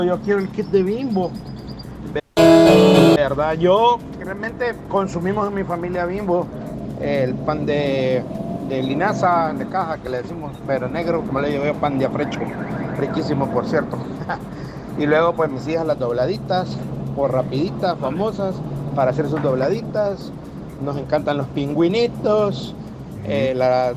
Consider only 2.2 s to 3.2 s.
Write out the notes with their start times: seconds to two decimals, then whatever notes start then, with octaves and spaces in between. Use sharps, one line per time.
2.37 E3 G#3
2.66 D3 F#3
2.94 C#3 E3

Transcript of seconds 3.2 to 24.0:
verdad, yo realmente consumimos en mi familia Bimbo el pan de, de linaza de caja que le decimos, pero negro, como le digo yo, pan de afrecho. Riquísimo, por cierto. y luego pues mis hijas las dobladitas, rapiditas, famosas, para hacer sus dobladitas. Nos encantan los pingüinitos, eh, las